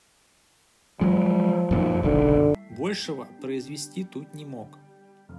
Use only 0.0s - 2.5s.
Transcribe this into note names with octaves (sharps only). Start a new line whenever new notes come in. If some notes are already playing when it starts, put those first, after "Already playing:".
F3 F#3 G#3
F#2 A#2 D#3
F#1 B1 D3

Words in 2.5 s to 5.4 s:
большего произвести тут не мог.